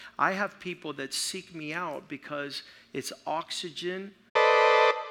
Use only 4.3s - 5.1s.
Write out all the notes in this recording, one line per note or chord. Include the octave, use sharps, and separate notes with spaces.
A4 B4 C5 D5 D#5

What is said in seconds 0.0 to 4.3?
I have people that seek me out because it's oxygen